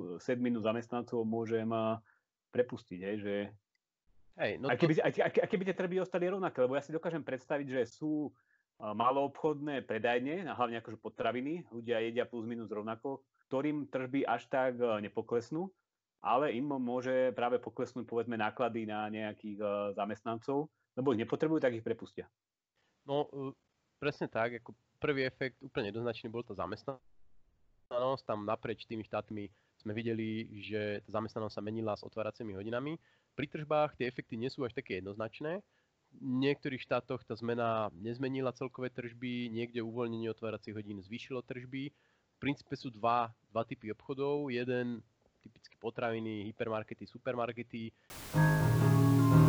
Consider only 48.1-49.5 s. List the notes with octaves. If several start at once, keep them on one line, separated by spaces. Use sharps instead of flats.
G#1 D#4 G#6
F#2 A#2
A#2 A3 C#4 G#4
F4
G#1 D#2 A#3 D#4 F6